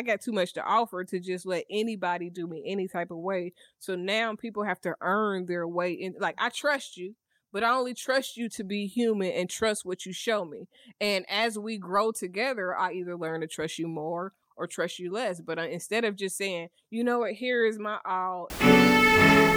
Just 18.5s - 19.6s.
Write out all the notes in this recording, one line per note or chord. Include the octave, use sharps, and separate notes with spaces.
C#3 F#3 B3 D4 A4
F#2 E3 G#3 C#4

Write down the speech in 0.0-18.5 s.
got too much to offer to just let anybody do me any type of way. So now people have to earn their way in. Like, I trust you. But I only trust you to be human and trust what you show me. And as we grow together, I either learn to trust you more or trust you less. But uh, instead of just saying, you know what, here is my all,